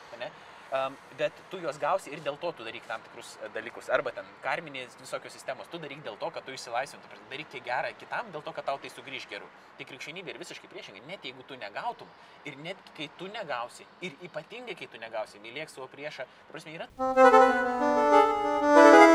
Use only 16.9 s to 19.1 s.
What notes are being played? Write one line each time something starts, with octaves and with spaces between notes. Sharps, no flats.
C4
C4 C5
B4
C4 A4
B4
B3
B3
D4
A4
G#4 A4
G#4
D4
D4
E4 B4
A4
G#4 B4
F5